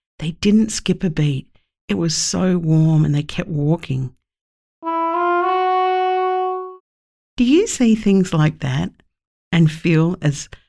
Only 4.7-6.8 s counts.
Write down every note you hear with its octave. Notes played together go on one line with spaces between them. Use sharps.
E4
F4
F#4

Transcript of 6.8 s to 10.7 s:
Do you see things like that and feel as